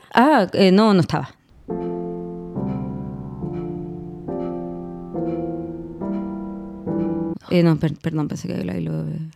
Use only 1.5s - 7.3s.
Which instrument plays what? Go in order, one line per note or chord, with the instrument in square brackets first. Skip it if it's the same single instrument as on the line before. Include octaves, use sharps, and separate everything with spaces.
[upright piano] F3 A3 C4
D2 C3 G3 C4
F2 D3 F3
F3 C4 G4 D5
E2 E3 A#3 F4 C5
G3 A#3 E4 A#4
F2 E3 G3 D4